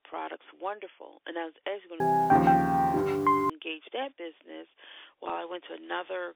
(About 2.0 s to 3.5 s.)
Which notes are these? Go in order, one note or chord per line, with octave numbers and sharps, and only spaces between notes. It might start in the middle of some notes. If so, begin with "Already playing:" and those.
Already playing: C3 E3 G3 G#5
D#2 C#3 F3 G5
G5
G2 D3 G3
C6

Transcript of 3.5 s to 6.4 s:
to engage that business while I went to another